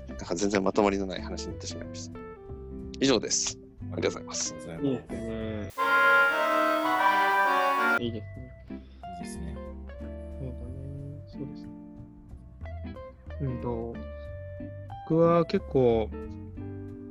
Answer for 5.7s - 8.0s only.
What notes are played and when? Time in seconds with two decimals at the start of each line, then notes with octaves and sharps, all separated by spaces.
5.79 C#4 A#4 C6
6.32 D#4 E5
6.85 F#5 B5 C#6
6.99 D5 G5 B5
7.46 C#4 F#4 C#6
7.78 A#3 D4